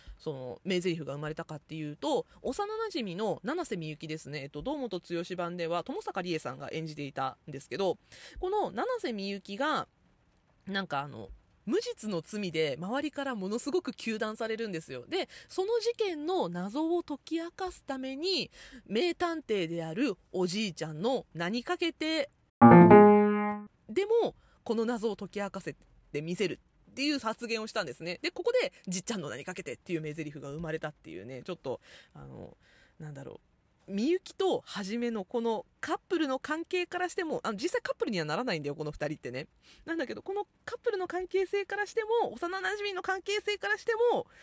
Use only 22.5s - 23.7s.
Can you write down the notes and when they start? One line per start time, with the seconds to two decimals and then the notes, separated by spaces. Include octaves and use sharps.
22.62 A#2
22.71 F3
22.81 A2
22.90 G#3